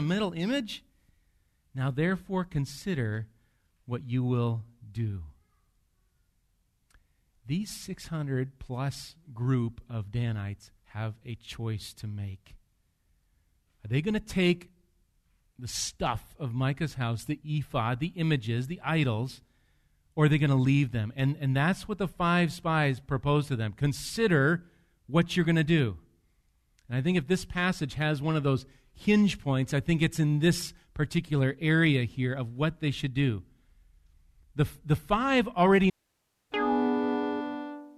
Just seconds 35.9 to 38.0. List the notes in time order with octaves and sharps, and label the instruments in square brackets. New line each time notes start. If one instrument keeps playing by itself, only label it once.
[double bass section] B3 [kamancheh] D4 [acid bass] G#4